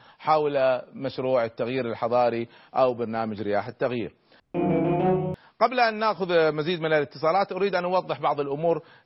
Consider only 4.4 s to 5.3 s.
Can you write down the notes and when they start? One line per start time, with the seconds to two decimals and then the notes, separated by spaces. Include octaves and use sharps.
4.54 F#2 D#3 F3
4.70 E3
4.84 F3
5.00 F#3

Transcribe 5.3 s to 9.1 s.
قبل أن نأخذ مزيد من الاتصالات أريد أن أوضح بعض الأمور.